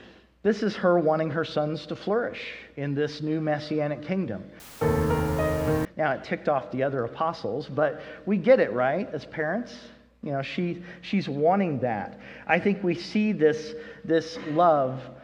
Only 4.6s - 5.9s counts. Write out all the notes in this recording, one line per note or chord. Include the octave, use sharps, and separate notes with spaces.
F1 D#2 D#3 A4
A#4
D#5
D#3